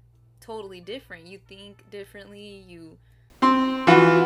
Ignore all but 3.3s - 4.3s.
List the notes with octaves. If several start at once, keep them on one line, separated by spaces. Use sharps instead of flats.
C4 C6
E3 F4 F#4